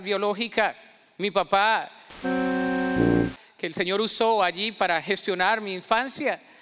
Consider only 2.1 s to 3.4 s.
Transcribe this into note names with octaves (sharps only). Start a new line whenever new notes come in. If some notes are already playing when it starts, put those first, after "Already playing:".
F#3 C4
A#1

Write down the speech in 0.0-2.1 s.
Biológica, mi papá,